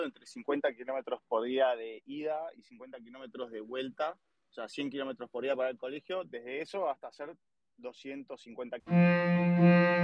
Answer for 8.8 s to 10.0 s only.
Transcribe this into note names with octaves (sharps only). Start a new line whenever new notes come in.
F3
F3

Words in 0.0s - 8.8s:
entre 50 kilómetros por día de ida y 50 kilómetros de vuelta, o sea, 100 kilómetros por día para el colegio, desde eso hasta hacer 250